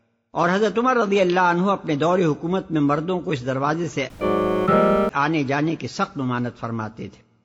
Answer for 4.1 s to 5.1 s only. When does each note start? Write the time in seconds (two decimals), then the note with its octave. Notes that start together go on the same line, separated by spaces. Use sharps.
4.21 G#2 F#3 D5
4.68 F3 G3 G#3 A#3 D#5 E6